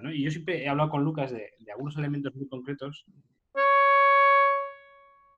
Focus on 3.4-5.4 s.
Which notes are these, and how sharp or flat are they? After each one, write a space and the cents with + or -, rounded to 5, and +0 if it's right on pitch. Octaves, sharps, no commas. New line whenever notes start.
C#5 +10